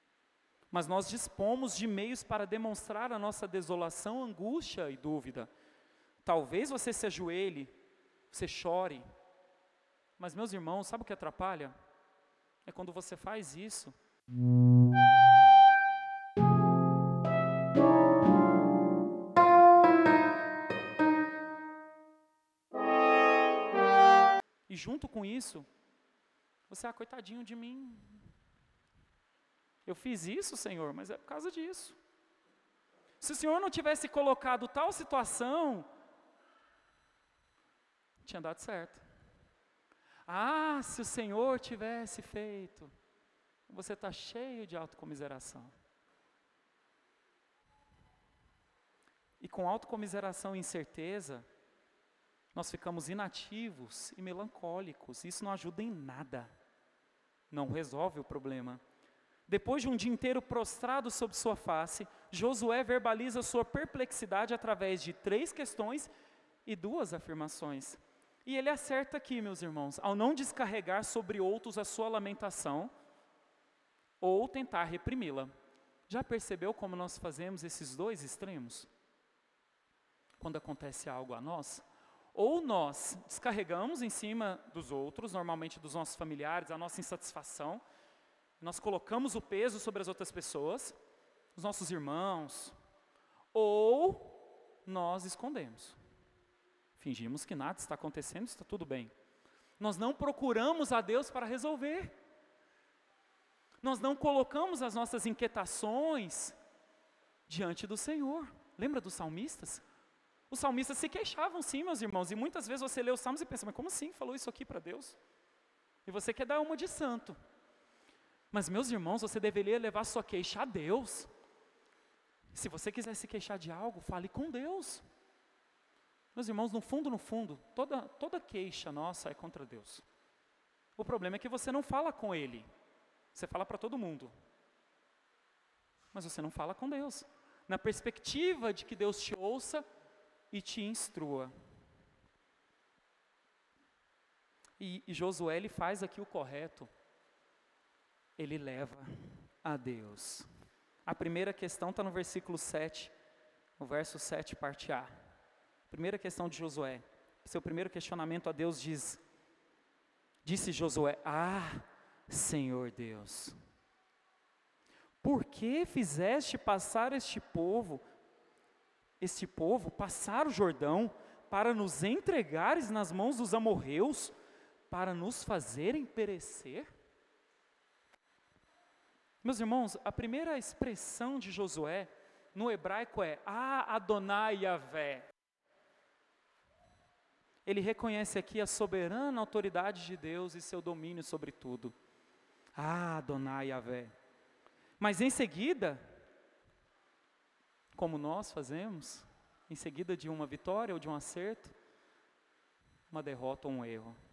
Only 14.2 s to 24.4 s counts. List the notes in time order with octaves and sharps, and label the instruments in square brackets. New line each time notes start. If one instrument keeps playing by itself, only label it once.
[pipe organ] B2
G5
[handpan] C3 F3 A3 G#4
E5
C#4 D#4 E4 G#4 C#5 D5
F#3 G3 A3 D4 F4
[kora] F4
E4
D#4
D#5
D#4
[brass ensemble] G#3 C4 E4 A4 C#5 D#5
G3 A#3 G4